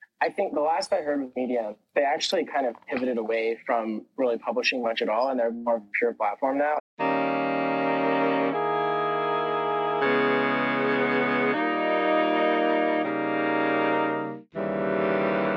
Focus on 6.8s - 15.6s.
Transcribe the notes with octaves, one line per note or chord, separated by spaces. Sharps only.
D#3 G3 A#3 C#4
D#3 A#3 E4 G#4
C#3 E3 G#3 B3
A#2 G3 A#3 D#4
C#3 G3 A#3 D#4 A#4
D#2 C#3 E3 G3